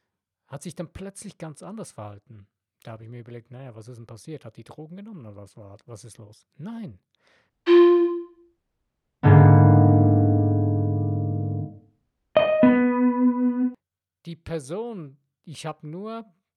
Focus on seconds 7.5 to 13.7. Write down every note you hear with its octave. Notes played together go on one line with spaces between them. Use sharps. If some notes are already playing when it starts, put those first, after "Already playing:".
F4
G#2 D3 A#3 B3
D#5
B3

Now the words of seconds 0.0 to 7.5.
Hat sich dann plötzlich ganz anders verhalten. Da habe ich mir überlegt, naja, was ist denn passiert? Hat die Drogen genommen oder was war? Was ist los? Nein.